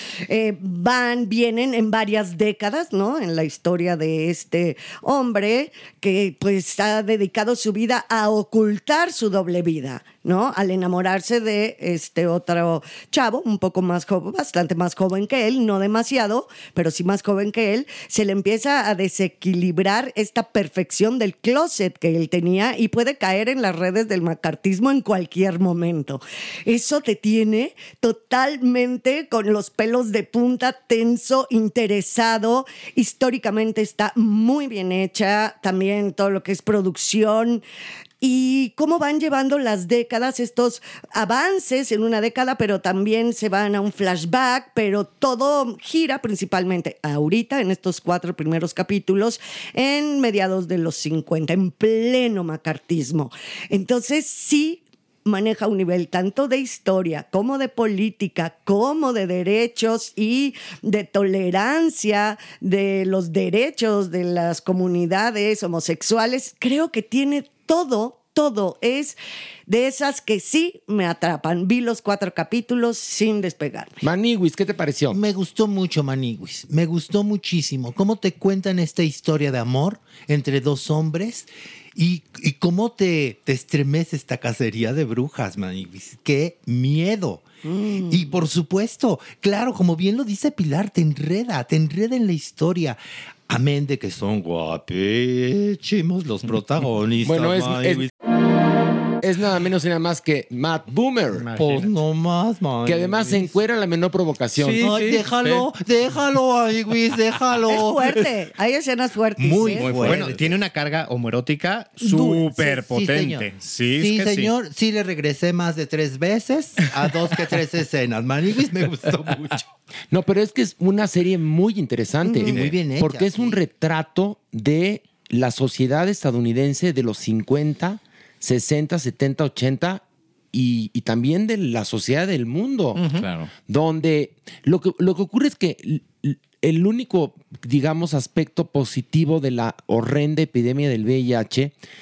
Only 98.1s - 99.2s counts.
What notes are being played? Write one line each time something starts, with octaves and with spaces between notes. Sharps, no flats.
E3 G3 A#3 D4 D#4 F4